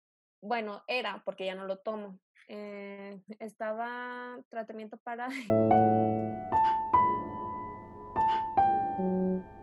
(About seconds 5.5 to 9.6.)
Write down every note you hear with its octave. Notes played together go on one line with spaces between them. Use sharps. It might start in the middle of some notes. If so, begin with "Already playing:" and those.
Already playing: A2 E5
F#5
A5
B5
A5
G5
F#3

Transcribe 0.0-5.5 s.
Bueno, era, porque ya no lo tomo. Eh, estaba tratamiento para,